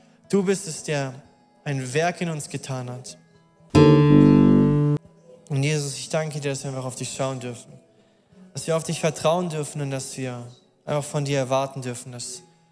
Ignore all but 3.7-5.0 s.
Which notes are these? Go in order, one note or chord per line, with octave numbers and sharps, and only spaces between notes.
D#2 D3
G1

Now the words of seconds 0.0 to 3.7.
Du bist es, der ein Werk in uns getan hat.